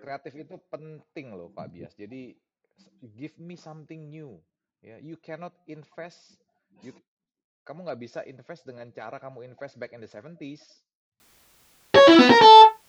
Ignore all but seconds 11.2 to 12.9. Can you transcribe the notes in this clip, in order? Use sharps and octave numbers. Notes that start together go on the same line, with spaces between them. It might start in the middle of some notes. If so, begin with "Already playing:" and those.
C#5
E4
B3
A#4
A4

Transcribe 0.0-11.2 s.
kreatif itu penting loh Pak Bias. Jadi give me something new. Ya you cannot invest you kamu nggak bisa invest dengan cara kamu invest back in the 70s